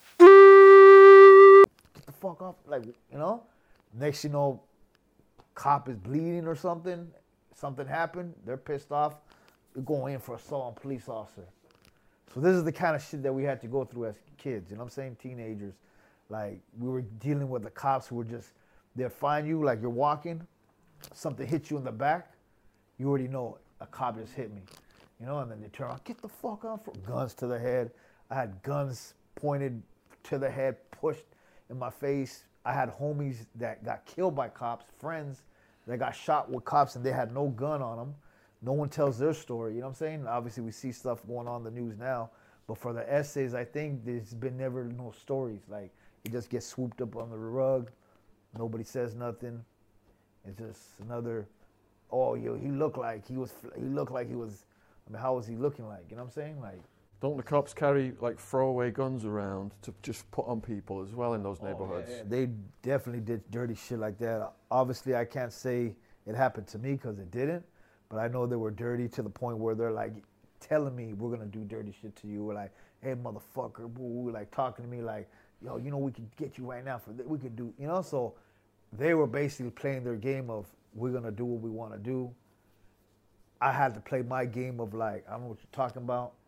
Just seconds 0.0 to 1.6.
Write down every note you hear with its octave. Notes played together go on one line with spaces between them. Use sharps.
F4
G4